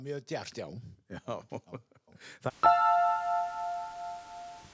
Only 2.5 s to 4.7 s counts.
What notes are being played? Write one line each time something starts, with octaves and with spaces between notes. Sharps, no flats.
F5 A5 E6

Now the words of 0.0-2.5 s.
mjög djart, já. Já. Það